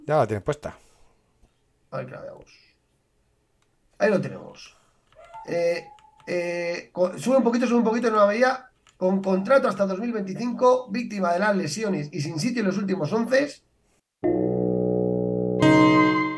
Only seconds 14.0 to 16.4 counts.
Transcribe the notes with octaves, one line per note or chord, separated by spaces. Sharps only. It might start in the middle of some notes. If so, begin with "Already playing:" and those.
B1 D#4 F4
C#3 D#4 C6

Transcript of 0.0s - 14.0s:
Ya la tienes puesta. A ver que la veamos. Ahí lo tenemos. Eh, eh, sube un poquito, sube un poquito, no la veía. Con contrato hasta 2025, víctima de las lesiones y sin sitio en los últimos 11,